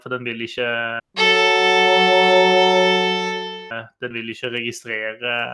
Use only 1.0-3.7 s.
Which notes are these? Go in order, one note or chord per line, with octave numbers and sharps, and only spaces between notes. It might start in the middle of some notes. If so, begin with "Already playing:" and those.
F#3 A4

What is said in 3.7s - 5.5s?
den vil ikke registrere